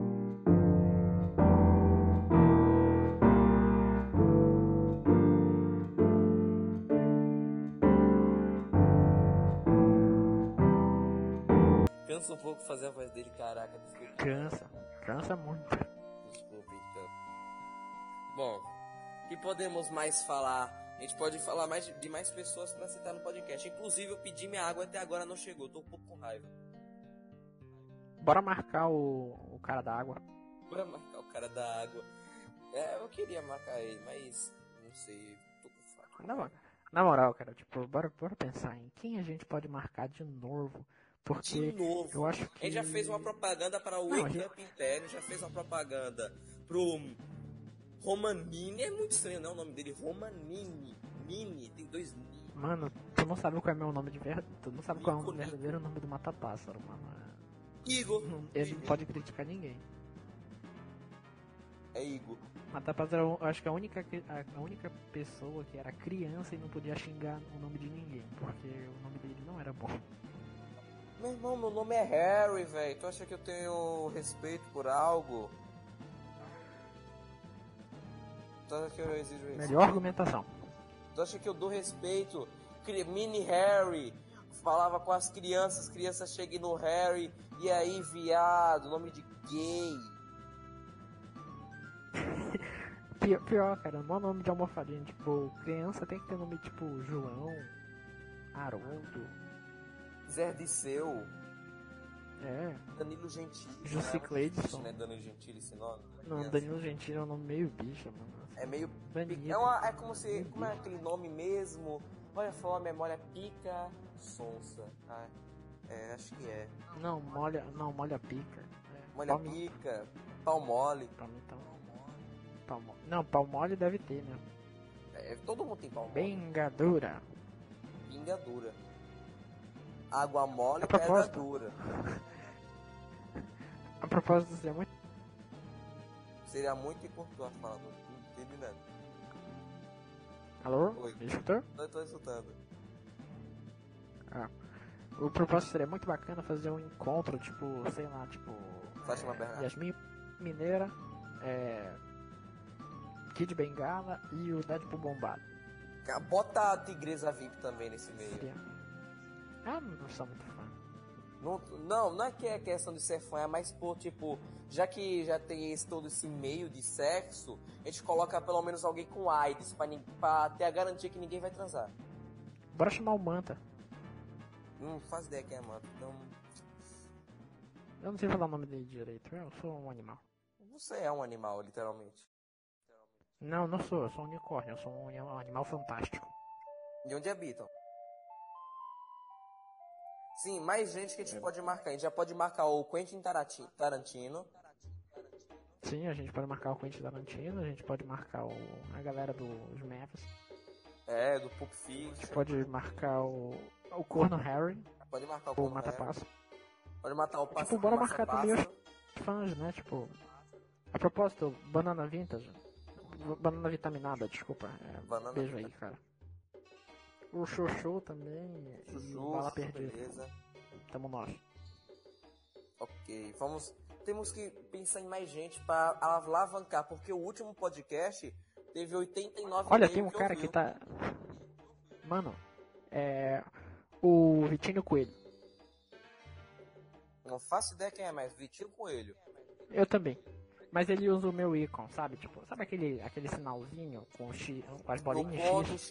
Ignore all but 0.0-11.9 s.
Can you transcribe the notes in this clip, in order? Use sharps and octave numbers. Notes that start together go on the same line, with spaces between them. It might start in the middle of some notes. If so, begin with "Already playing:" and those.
Already playing: A#2 G3 D4
G1 F2 D3 F3
F1 E2 C3 G3 D4
E1 E2 E3 A#3 E4
C2 A#2 G3 A#3
G1 G2 E3 A3
G2 D3 F3 A#3
G2 F3 A3
D3 A3 D4
D2 D3 G3 C4
G1 F2 D3
A#1 A2 E3
E2 C3 G3
F1 E2 D3 G3 A#3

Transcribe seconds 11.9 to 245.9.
Cansa um pouco fazer a voz dele, caraca, desculpa. Cansa. Cansa muito. Bom, o que podemos mais falar? A gente pode falar mais de, mais pessoas pra citar no podcast. Inclusive, eu pedi minha água até agora não chegou. Tô um pouco com raiva. Bora marcar o, o cara da água. Bora marcar o cara da água. É, eu queria marcar ele, mas não sei. Tô com fraco. Na, mo- na moral, cara, tipo, bora, bora pensar em quem a gente pode marcar de novo. Porque De novo. eu acho A que. gente já fez uma propaganda para o Não, a Wake gente- Império, já fez uma propaganda pro Romanini. É muito estranho, não, o nome dele. Romanini. Mini, tem dois Ni. Mano, tu não sabe qual é meu nome de verdade. Tu não sabe qual é o Nico, Nico. verdadeiro nome do Mata Pássaro, mano. Igor. Não- Ele não pode criticar ninguém. É Igor. Mata Pássaro, eu acho que a única, a única pessoa que era criança e não podia xingar o nome de ninguém. Porque o nome dele não era bom. Meu irmão, meu nome é Harry, velho. Tu acha que eu tenho respeito por algo? Tu acha que eu exijo respeito? Melhor argumentação. Tu acha que eu dou respeito? Mini Harry falava com as crianças, as crianças chegam no Harry, e aí, viado, nome de gay. Pior, pior cara, não é nome de almofadinha. Tipo, criança tem que ter nome tipo João, Haroldo. Zé Disseu, É. Danilo Gentili. Jussi né? Cleidson. Não é Danilo Gentili esse nome? Não. Danilo Gentili é um nome meio bicho, mano. É meio. Danilo. É, uma, é como se. Como é aquele nome mesmo? Olha, falou a memória Pica Sonsa. Ah, é, acho que é. Não, molha, não, molha pica. É, Molha Pica, Pau Mole. palme- então, pau mo- Não, pau mole deve ter, né? É, todo mundo tem pau mole. Bengadura. Pinga dura. Água mole, A pedra dura. Propósito, é muito. Seria muito importante a fala, não entendi nada. Alô? Oi. Me escutou? Não tô escutando. O propósito seria muito bacana fazer um encontro, tipo, sei lá, tipo. Fátima é. Yasmin Mineira, é. Kid Bengala e o Deadpool bombado. Bota a Tigresa VIP também nesse meio. Seria. Ah, não sou muito fã. Não, não, é que é questão de ser fã, é mais por, tipo, já que já tem esse, todo esse meio de sexo, a gente coloca pelo menos alguém com AIDS pra, pra ter a garantia que ninguém vai transar. Bora chamar o Manta. Não faz ideia quem é mano. Então, Eu não sei falar o nome dele direito. Eu sou um animal. você é um animal, literalmente. Não, não sou. Eu sou um unicórnio. Eu sou um um animal fantástico. De onde habitam? Sim, mais gente que a gente É. pode marcar. A gente já pode marcar o Quentin Tarantino. Sim, a gente pode marcar o Quentin Tarantino. A gente pode marcar o, a galera dos Maps. É, do Pulp A Fiction. gente pode marcar o, o Corno Harry. Pode marcar o O Conor Mata. Passo. Pode matar o Tipo, pássaro. bora massa marcar também os fãs, né? Tipo. A propósito, Banana Vintage. Banana Vitaminada, desculpa. É, Banana beijo aí, cara. O Xoxô também. o Chuchu, Bala Perdida. beleza. Tamo nós. Ok, vamos. Temos que pensar em mais gente pra alavancar, porque o último podcast teve 89 Olha, tem um cara ouviu. que tá. Mano, é. O Vitinho Coelho. Não faço ideia quem é, mas Vitinho Coelho. Eu também. Mas ele usa o meu ícone, sabe? Tipo, sabe aquele, aquele sinalzinho com, o X, com as O bolinhas ponto, X?